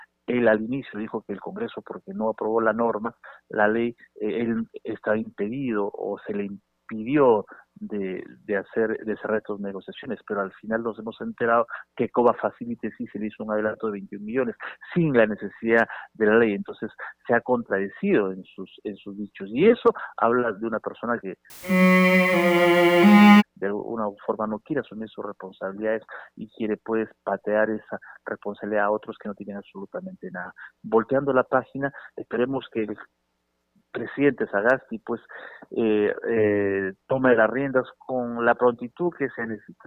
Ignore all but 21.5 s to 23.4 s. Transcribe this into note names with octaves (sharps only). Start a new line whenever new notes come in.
F#3
F3
G#3